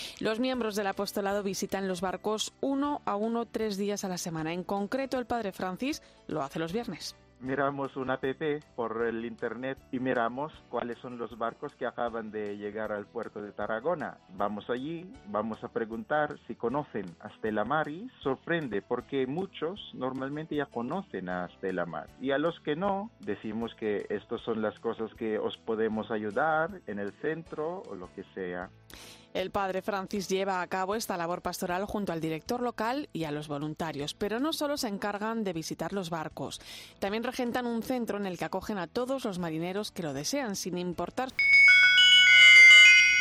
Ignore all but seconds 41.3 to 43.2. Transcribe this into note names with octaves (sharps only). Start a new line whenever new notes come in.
C#7
C#7
F#6
F#6
F#7
F#7
C7
C7
C7
F#7
D#7
F#7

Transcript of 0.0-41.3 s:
Los miembros del apostolado visitan los barcos uno a uno tres días a la semana. En concreto, el padre Francis lo hace los viernes miramos una app por el internet y miramos cuáles son los barcos que acaban de llegar al puerto de Tarragona. Vamos allí, vamos a preguntar si conocen a Stella Maris. Sorprende porque muchos normalmente ya conocen a Stella Maris y a los que no decimos que estas son las cosas que os podemos ayudar en el centro o lo que sea. El padre Francis lleva a cabo esta labor pastoral junto al director local y a los voluntarios, pero no solo se encargan de visitar los barcos, también regentan un centro en el que acogen a todos los marineros que lo desean, sin importar